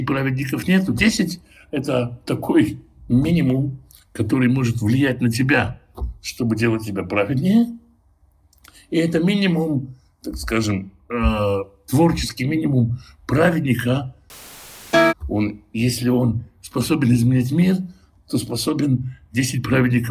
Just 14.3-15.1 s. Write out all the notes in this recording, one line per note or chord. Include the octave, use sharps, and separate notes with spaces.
D#3 A#3 E4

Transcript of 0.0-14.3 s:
праведников нету. Десять– это такой минимум, который может влиять на тебя, чтобы делать тебя праведнее. И это минимум, так скажем, э, творческий минимум праведника.